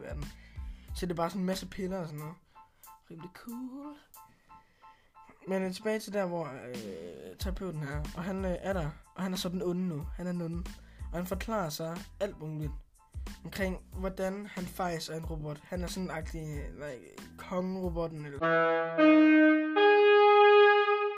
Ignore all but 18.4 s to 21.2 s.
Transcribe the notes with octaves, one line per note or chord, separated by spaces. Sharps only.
E3
D#4
G#4